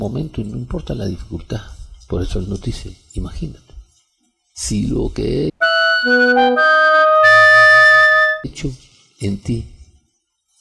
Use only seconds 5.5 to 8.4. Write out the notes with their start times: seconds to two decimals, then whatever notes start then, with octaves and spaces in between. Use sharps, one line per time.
5.62 E5 F#6
6.06 B3
6.36 G5
6.57 D#5 G6
7.23 A6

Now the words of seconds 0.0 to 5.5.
momento y no importa la dificultad. Por eso Él nos dice, imagínate, si lo que he